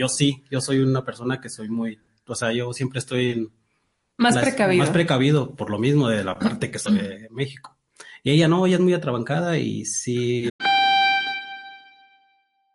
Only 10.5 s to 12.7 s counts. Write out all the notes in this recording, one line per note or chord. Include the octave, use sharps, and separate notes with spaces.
G5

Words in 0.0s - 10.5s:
yo sí, yo soy una persona que soy muy, o sea, yo siempre estoy en, más precavido. Más precavido, por lo mismo de la parte que soy de México. Y ella no, ella es muy atrabancada y sí,